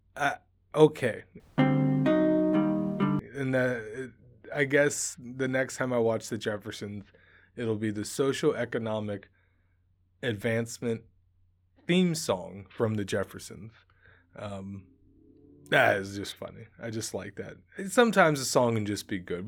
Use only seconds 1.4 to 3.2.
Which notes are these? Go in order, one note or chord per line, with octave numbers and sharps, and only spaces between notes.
D2 D3 G3 C4
F#2 F#3 D#4
D#2 D#3 G3
D3 G3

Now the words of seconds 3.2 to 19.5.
And the, I guess the next time I watch the Jeffersons, it'll be the socioeconomic advancement theme song from the Jeffersons. Um, That is just funny. I just like that. Sometimes a song can just be good.